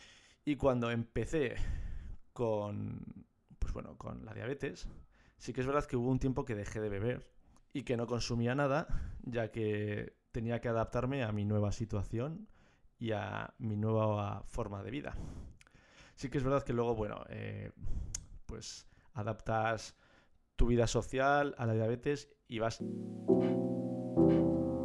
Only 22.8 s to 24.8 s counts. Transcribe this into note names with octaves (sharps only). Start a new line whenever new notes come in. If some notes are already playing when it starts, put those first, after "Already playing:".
Already playing: A2 F#3 B3
B2 F#3 C4 E4
E2 C3 E3 G3 C4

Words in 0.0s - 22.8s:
Y cuando empecé con pues bueno, con la diabetes, sí que es verdad que hubo un tiempo que dejé de beber y que no consumía nada, ya que tenía que adaptarme a mi nueva situación y a mi nueva forma de vida. Sí que es verdad que luego, bueno, eh, pues adaptas tu vida social a la diabetes y vas